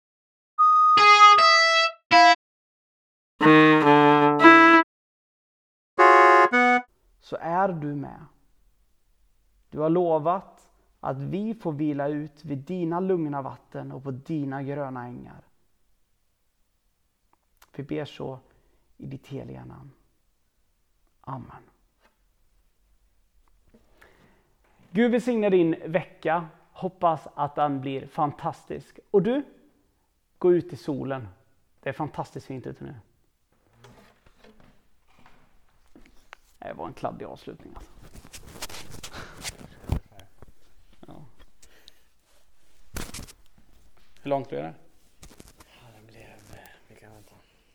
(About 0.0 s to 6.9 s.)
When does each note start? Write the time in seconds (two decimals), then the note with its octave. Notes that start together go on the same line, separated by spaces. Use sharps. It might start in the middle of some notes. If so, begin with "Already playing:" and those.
0.58 D#6
0.98 G#4
1.39 E5
2.11 E4 F5
3.42 D#3
3.85 D3
4.41 E4
5.99 F4 F#4 G#4 C#5
6.53 B3 F#5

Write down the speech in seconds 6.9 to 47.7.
så är du med. Du har lovat att vi får vila ut vid dina lugna vatten och på dina gröna ängar. Vi ber så i ditt heliga namn. Amen. Gud välsigne din vecka. Hoppas att den blir fantastisk. Och du, gå ut i solen. Det är fantastiskt fint ute nu. Det var en kladdig avslutning. Alltså. Ja. Hur långt blev det? Ja, det blev, vi kan vänta,